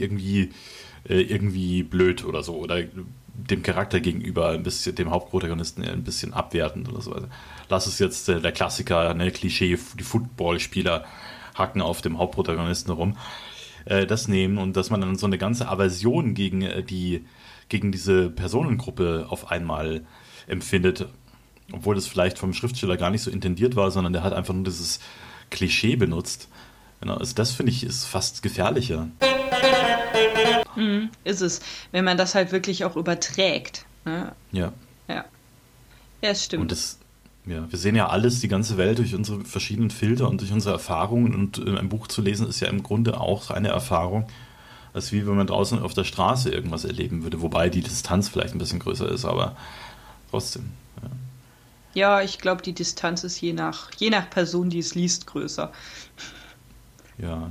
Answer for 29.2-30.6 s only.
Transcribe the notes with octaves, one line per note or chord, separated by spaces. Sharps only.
C4
B3
C4
B3
A#3
A3
A3
A#3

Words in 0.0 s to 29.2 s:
irgendwie, äh, irgendwie blöd oder so oder dem Charakter gegenüber ein bisschen, dem Hauptprotagonisten ein bisschen abwertend oder so. Also, lass es jetzt äh, der Klassiker, ne, Klischee, die Footballspieler hacken auf dem Hauptprotagonisten rum, äh, das nehmen und dass man dann so eine ganze Aversion gegen äh, die gegen diese Personengruppe auf einmal empfindet, obwohl das vielleicht vom Schriftsteller gar nicht so intendiert war, sondern der hat einfach nur dieses Klischee benutzt. Genau, also das finde ich ist fast gefährlicher.